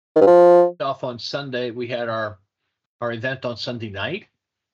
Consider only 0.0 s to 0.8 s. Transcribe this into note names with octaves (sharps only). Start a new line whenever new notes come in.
D#3
G2
F3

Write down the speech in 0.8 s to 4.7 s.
off on Sunday. We had our our event on Sunday night.